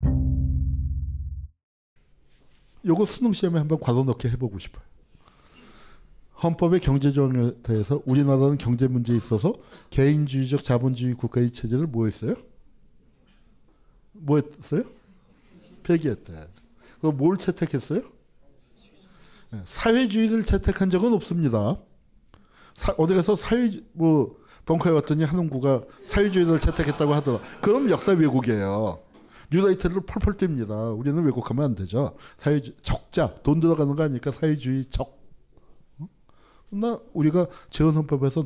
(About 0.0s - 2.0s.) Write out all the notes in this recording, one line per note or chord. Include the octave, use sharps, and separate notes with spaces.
E1 C2 C#3 C4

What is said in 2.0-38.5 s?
요거 수능 시험에 한번 과도 넣게 해보고 싶어요. 헌법의 경제조항에 대해서 우리나라는 경제 문제에 있어서 개인주의적 자본주의 국가의 체제를 뭐 했어요? 뭐 했어요? 폐기했대. 그럼 뭘 채택했어요? 사회주의를 채택한 적은 없습니다. 사, 어디 가서 사회, 뭐, 벙커에 왔더니 한홍구가 사회주의를 채택했다고 하더라. 그럼 역사 왜곡이에요. 뉴라이트를 펄펄 띱니다. 우리는 왜곡하면 안 되죠. 사회주의, 적자, 돈 들어가는 거 아니까 사회주의 적. 나 우리가 재헌헌법에서